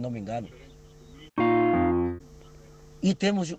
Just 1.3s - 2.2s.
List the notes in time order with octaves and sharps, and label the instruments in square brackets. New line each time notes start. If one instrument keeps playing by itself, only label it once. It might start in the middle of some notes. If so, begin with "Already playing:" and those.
[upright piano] A#2 [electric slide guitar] D#4 F5 [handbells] F4 C#6
[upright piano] F2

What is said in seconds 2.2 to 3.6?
E temos